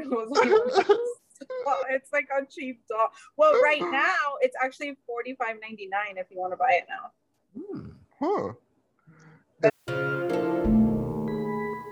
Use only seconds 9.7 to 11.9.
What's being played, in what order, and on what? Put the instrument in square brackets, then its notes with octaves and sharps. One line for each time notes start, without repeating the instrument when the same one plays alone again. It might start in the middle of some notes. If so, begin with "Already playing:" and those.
[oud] C#3 F3 [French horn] F4 [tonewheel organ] G#4 F6
[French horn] F3 [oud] A#3 A4 [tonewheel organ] D4 E4
[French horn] D#2 [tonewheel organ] B2 [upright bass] A3
[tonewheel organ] G#4 B5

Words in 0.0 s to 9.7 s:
who was anyone had this. It's like a cheap doll. Well, right now it's actually forty five ninety nine if you want to buy it now. Hmm. huh. But